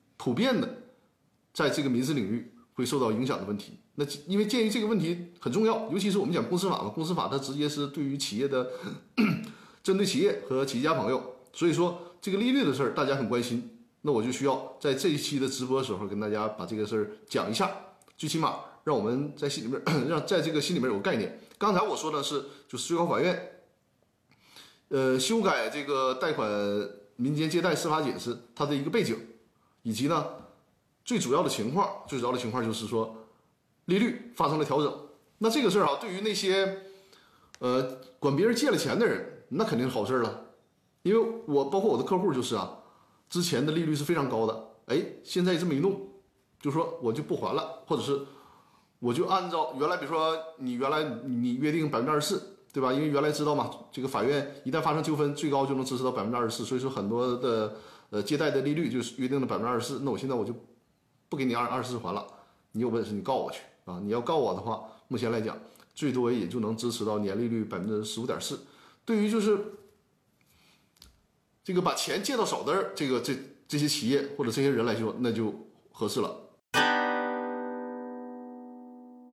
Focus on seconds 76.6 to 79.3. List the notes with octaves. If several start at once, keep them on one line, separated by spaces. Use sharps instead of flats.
B3 D4 D#4 G4 B4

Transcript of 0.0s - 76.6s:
普遍的，在这个民事领域会受到影响的问题。那因为鉴于这个问题很重要，尤其是我们讲公司法嘛，公司法它直接是对于企业的针对企业和企业家朋友，所以说这个利率的事儿大家很关心。那我就需要在这一期的直播时候跟大家把这个事儿讲一下，最起码让我们在心里面 让在这个心里面有个概念。刚才我说的是就是最高法院，呃，修改这个贷款民间借贷司法解释它的一个背景，以及呢最主要的情况，最主要的情况就是说利率发生了调整。那这个事儿啊，对于那些呃管别人借了钱的人，那肯定是好事了，因为我包括我的客户就是啊，之前的利率是非常高的，哎，现在这么一弄，就说我就不还了，或者是我就按照原来，比如说你原来你约定百分之二十四，对吧？因为原来知道嘛，这个法院一旦发生纠纷，最高就能支持到百分之二十四，所以说很多的呃借贷的利率就是约定的百分之二十四，那我现在我就不给你二二十四还了，你有本事你告我去啊！你要告我的话。目前来讲，最多也就能支持到年利率百分之十五点四。对于就是这个把钱借到手的这个这这些企业或者这些人来说，那就合适了。